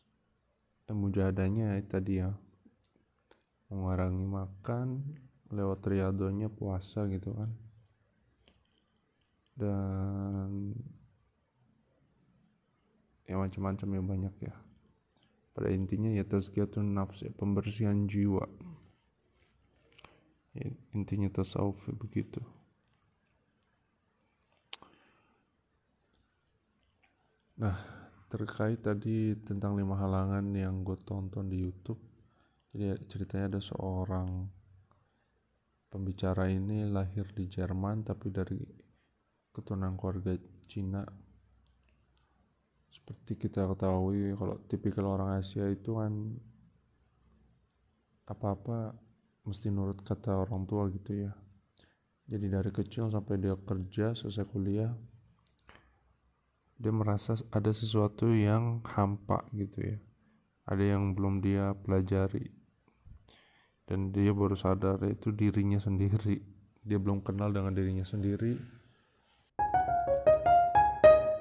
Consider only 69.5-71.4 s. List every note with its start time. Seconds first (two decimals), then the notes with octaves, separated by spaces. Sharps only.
69.59 G#5
69.74 F#5
69.88 F5
70.07 C#5
70.27 D#5
70.46 F5
70.75 G#5
71.04 D#5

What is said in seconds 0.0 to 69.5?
dan mujahadanya tadi ya mengurangi makan lewat riadonya puasa gitu kan. Dan ya macam-macam ya banyak ya. Pada intinya ya tazkiyatun nafs ya pembersihan jiwa. Ya, intinya tasawuf ya, begitu. Nah terkait tadi tentang lima halangan yang gue tonton di YouTube jadi ceritanya ada seorang pembicara ini lahir di Jerman tapi dari keturunan keluarga Cina. Seperti kita ketahui kalau tipikal orang Asia itu kan apa-apa mesti nurut kata orang tua gitu ya. Jadi dari kecil sampai dia kerja selesai kuliah dia merasa ada sesuatu yang hampa gitu ya. Ada yang belum dia pelajari dan dia baru sadar itu dirinya sendiri. Dia belum kenal dengan dirinya sendiri.